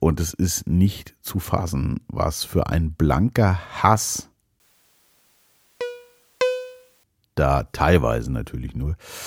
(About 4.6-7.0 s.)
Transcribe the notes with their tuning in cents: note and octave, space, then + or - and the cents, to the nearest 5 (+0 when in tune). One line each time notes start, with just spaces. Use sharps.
B4 -30
B4 +40